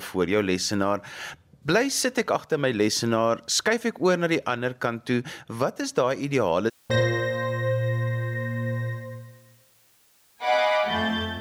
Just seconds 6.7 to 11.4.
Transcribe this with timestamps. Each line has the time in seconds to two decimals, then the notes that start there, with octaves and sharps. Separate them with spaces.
6.90 A#2 C5 A#6
10.43 D#5 F5 F#5 G#5 B5 D6
10.87 F2 A3 G6 A6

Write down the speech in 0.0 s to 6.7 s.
voor jou lesenaar. Bly sit ek agter my lesenaar, skuif ek oor na die ander kant toe. Wat is daai ideale